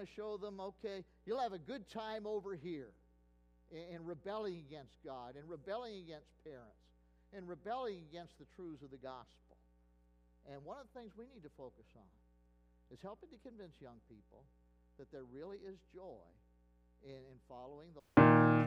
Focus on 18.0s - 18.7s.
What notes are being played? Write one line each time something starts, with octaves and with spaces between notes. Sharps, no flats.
A#2 D#3